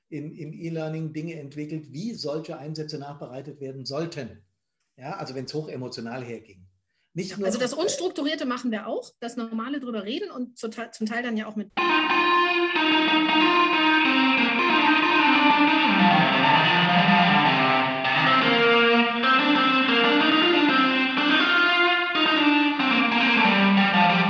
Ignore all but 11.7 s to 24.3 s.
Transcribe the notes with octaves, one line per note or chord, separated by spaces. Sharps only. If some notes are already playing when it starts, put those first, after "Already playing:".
F4
D#4
F4
D#4
D#4
D#4
D#4
F4
D#4
C4
A#3
F4
D#4
D4
D#4
F4
D#4
D4
C4
D4
D4
D#4
D4
G3
F3
D#3
C3
C3
D3
D#3
F3
F3
G3
F3
G3
D3
C3
C3
D#3
C4
A#3
C4
D4
C4
A#3
D4
D#4
D#4
F4
D4
C4
D4
D#4
F4
D#4
D#4
D4
C4
A#3
A#3
C4
A#3
A3
G3
G3
F3
G3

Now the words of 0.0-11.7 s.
im, im E-Learning Dinge entwickelt, wie solche Einsätze nachbereitet werden sollten. Ja, also wenn es hochemotional herging. Nicht nur also das Unstrukturierte machen wir auch, das Normale drüber reden und zum Teil dann ja auch mit